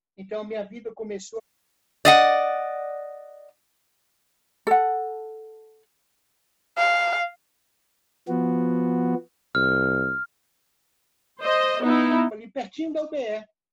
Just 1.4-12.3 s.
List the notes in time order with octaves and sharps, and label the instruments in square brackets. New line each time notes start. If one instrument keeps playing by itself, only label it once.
[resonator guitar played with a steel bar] D5 D#5 F#5
[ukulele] A4 F#5
[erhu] F5
[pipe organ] F3 B3 F#4
[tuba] C2 [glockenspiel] F6
[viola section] C5 D#5
B3 D#4 E4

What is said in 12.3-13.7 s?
ali pertinho da UBE,